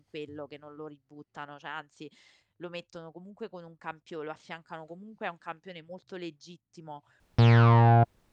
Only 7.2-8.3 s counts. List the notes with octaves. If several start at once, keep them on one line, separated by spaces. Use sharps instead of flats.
A#2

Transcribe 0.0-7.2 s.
quello che non lo ributtano, cioè anzi lo mettono comunque con un campione, lo affiancano comunque a un campione molto legittimo